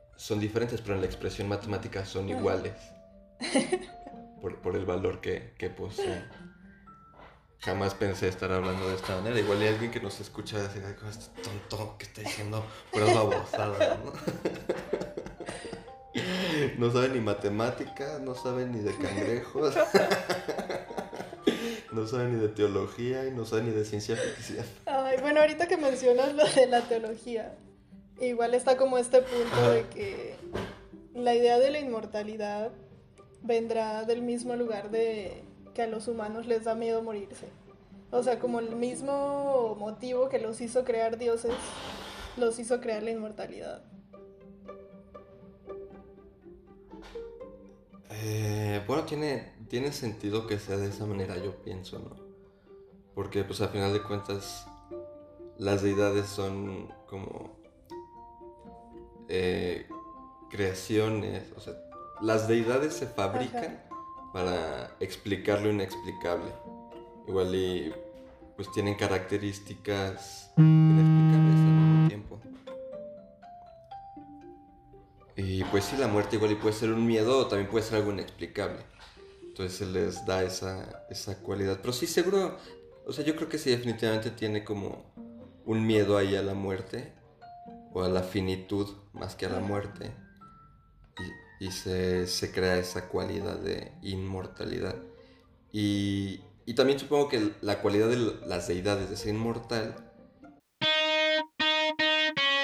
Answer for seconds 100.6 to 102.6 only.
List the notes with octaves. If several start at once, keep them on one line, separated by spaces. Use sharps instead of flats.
D#4
D#4
D#4
C#4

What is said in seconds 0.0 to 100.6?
son diferentes, pero en la expresión matemática son iguales. por, el valor que, que poseen. Jamás pensé estar hablando de esta manera. Igual hay alguien que nos escucha decir, este tonto que está diciendo puras babosadas, ¿no? no sabe ni matemáticas, no sabe ni de cangrejos, no sabe ni de teología y no sabe ni de ciencia ficción. Ay, bueno, ahorita que mencionas lo de la teología, igual está como este punto de que la idea de la inmortalidad vendrá del mismo lugar de que a los humanos les da miedo morirse. O sea, como el mismo motivo que los hizo crear dioses, los hizo crear la inmortalidad. Eh, bueno, tiene, tiene sentido que sea de esa manera, yo pienso, ¿no? Porque pues al final de cuentas las deidades son como eh, creaciones, o sea, las deidades se fabrican para explicar lo inexplicable. Igual y pues tienen características inexplicables al mismo tiempo. Y pues sí, la muerte igual y puede ser un miedo o también puede ser algo inexplicable. Entonces se les da esa, esa cualidad. Pero sí, seguro, o sea, yo creo que sí definitivamente tiene como un miedo ahí a la muerte o a la finitud más que a la muerte. Y, se, crea esa cualidad de inmortalidad. Y, y también supongo que la cualidad de las deidades de ser inmortal